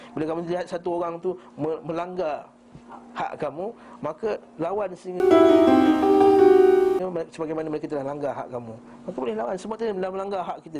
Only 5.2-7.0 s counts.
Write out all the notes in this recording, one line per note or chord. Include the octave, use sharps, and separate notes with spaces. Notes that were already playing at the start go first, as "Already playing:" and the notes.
Already playing: F#4 G4
E4
D#4
C4
D#4
G4
G4
F#4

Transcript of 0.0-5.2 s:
Bila kamu lihat satu orang tu Melanggar hak kamu Maka lawan